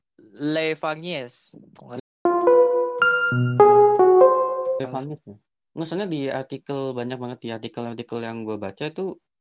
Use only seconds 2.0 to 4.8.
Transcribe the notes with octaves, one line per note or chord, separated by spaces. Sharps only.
F4
B4
F6
B2
G#4
F#4
C5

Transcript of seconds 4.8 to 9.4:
ya. Nggak, soalnya di artikel banyak banget di artikel-artikel yang gue baca itu